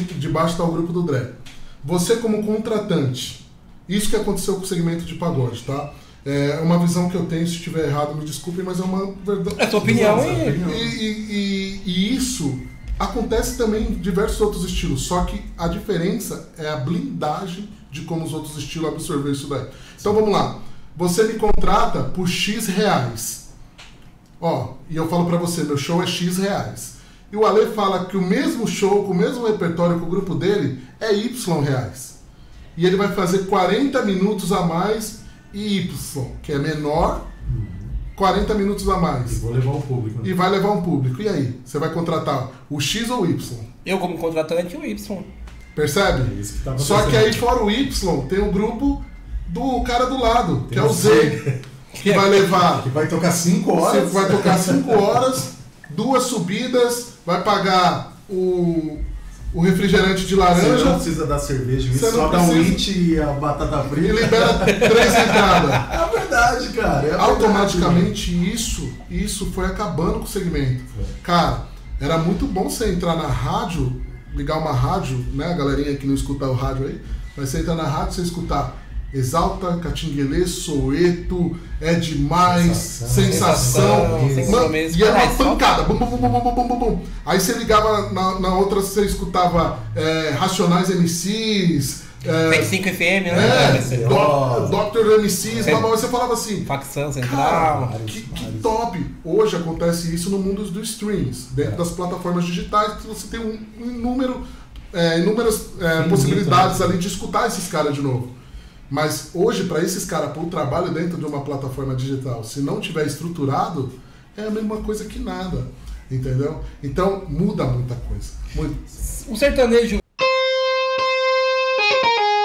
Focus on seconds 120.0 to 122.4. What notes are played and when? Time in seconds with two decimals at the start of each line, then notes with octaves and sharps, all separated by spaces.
120.21 C5
120.99 C5
121.79 G#4
121.91 C5
122.04 A#4
122.17 G#4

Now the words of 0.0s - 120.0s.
de baixo tá o grupo do Dré. Você como contratante, isso que aconteceu com o segmento de pagode, tá? É uma visão que eu tenho, se estiver errado, me desculpem, mas é uma verdade. É sua opinião, Nossa, hein? opinião. E, e- e- e isso acontece também em diversos outros estilos, só que a diferença é a blindagem de como os outros estilos absorveram isso daí. Então vamos lá. Você me contrata por X reais. Ó, e eu falo pra você, meu show é X reais. E o Ale fala que o mesmo show, com o mesmo repertório com o grupo dele, é Y reais. E ele vai fazer 40 minutos a mais e Y, que é menor, 40 minutos a E mais. vou levar o público. né? E vai levar um público. E aí? Você vai contratar o X ou o Y? Eu, como contratante, o Y. Percebe? É isso que tá Só que aí, fora o Y, tem o grupo do cara do lado, que Tem é o Z, que vai levar Que vai tocar 5 Você horas. vai tocar 5 horas, duas subidas, vai pagar o, o refrigerante de Você não laranja precisa dar cerveja, Você só dá um e a batata e frita. libera três entradas. É verdade, cara. É a verdade. Automaticamente isso, isso foi acabando com o segmento. Foi. Cara, era muito bom você entrar na rádio, ligar uma rádio, né? A galerinha que não escuta o rádio aí, mas você entrar na rádio, você escutar Exalta, Catinguelê, Soeto, é demais, Sensação. sensação. Sensação, Mano, e era Cara, uma é só- pancada. Bum, bum, bum, bum, bum, bum. Aí você ligava na, na outra, você escutava é, Racionais MCs. É, 105 FM, é, né? Do- Dr. MCs, É. você falava assim. Facção Cara, Central. Vários, que, que top! Hoje acontece isso no mundo dos streams, dentro É. das plataformas digitais, que você tem um, um número, é, inúmeras é, possibilidades né? ali de escutar esses caras de novo. Mas hoje, para esses caras, para o trabalho dentro de uma plataforma digital, se não tiver estruturado, é a mesma coisa que nada. Entendeu? Então muda muita coisa. Muito. O sertanejo